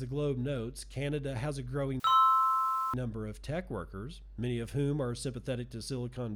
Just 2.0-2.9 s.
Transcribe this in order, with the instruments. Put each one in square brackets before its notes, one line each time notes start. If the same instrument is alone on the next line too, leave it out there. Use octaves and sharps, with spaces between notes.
[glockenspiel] C6 E6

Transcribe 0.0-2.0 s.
the Globe notes, Canada has a growing